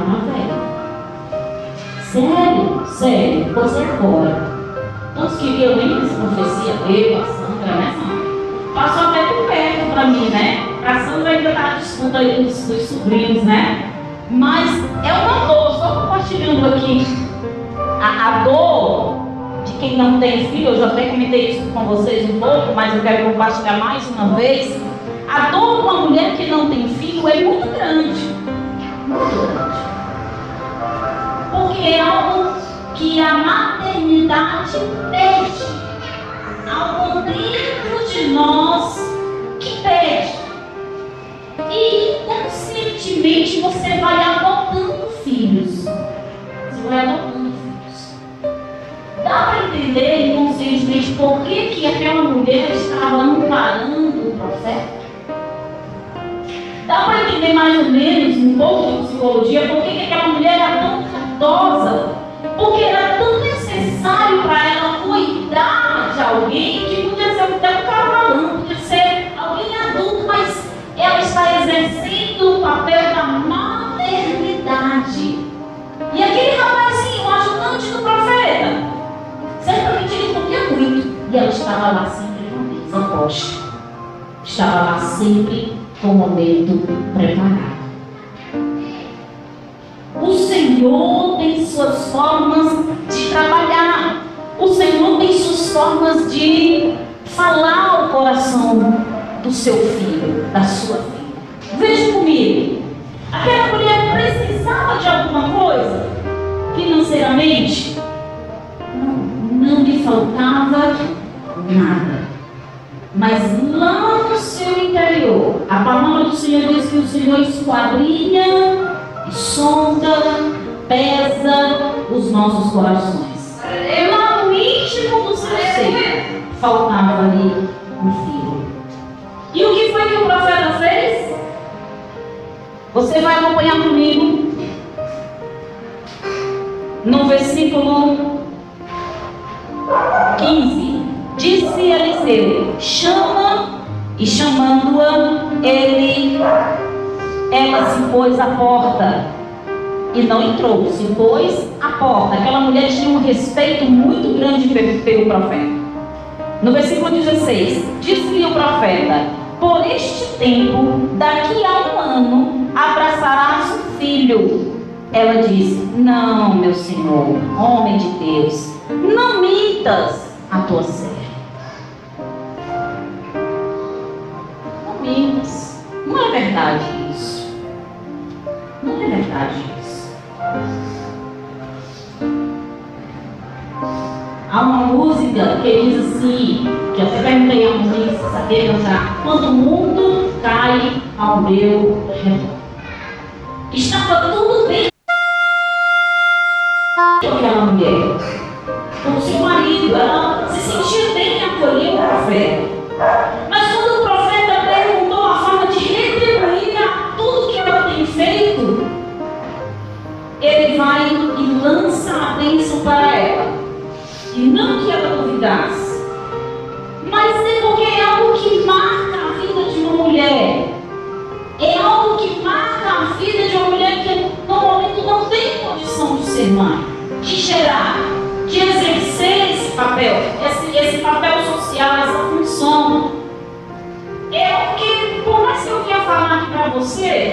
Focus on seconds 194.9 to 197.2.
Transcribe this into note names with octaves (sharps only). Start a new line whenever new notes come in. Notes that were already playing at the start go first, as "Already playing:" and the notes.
F5
F4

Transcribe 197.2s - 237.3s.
com aquela mulher. Com seu marido. Ela se sentia bem em acolher o profeta. Ele vai e lança a bênção para ela. E não que ela duvidasse. Mas é porque é algo que marca a vida de uma mulher. É algo que marca a vida de uma mulher que normalmente não tem condição de ser mãe, de gerar, de exercer esse papel, esse, esse papel social, essa função. É o que, por mais que eu venha falar aqui para você,